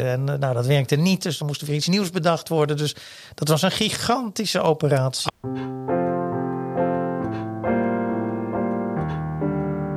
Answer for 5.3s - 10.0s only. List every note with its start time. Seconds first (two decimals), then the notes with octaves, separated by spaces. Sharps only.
5.44 C3
5.88 F3 C4 F4 A4
6.32 C3
6.76 F3 C4 F4 A4
7.20 A2
7.64 G3 A#3 F4 C5
8.09 A2
8.53 G3 A#3 F4 C5
8.97 D#2
9.41 D3 G3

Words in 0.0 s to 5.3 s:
En eh, nou, dat werkte niet, dus er moest weer iets nieuws bedacht worden. Dus dat was een gigantische operatie.